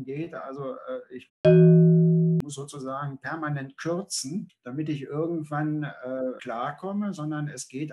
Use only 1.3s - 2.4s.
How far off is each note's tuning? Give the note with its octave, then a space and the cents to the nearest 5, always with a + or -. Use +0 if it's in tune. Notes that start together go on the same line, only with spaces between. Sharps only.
E3 +0 F#4 +0 D#5 -10